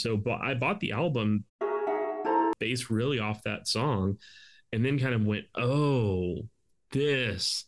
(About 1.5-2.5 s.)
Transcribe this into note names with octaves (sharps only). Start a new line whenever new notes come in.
F#4 G#4 A#4 E5
D#4 G#4 E5 F#5
E4 A4 C5 A#5